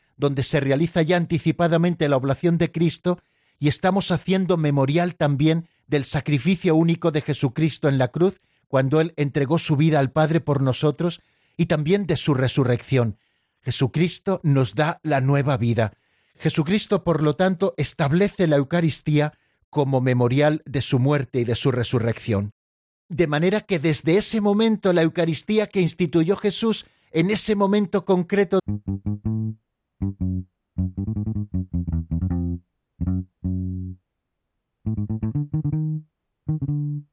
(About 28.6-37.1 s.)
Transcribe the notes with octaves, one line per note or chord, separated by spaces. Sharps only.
G#2
G2
G#2
A2
G2
F#2
F#2
G2
A2
G#2
A2
G#2
F#2
F2
F2
E2
E2
F#2
F2
F2
F#2
F#2
A2
G#2
A2
A2
D3
D#3
D3
D#3
D#3
C#3
D3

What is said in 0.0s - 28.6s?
donde se realiza ya anticipadamente la oblación de Cristo y estamos haciendo memorial también del sacrificio único de Jesucristo en la cruz cuando Él entregó su vida al Padre por nosotros y también de su resurrección. Jesucristo nos da la nueva vida. Jesucristo, por lo tanto, establece la Eucaristía como memorial de su muerte y de su resurrección. De manera que desde ese momento la Eucaristía que instituyó Jesús en ese momento concreto